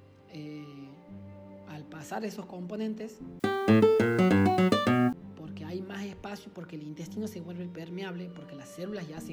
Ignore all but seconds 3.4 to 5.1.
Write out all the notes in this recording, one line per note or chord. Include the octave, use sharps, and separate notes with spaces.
G4
A2
A4
A#2
F#3
G2
F#4
F#3
D5
B2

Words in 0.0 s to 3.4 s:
eh, pasar esos componentes,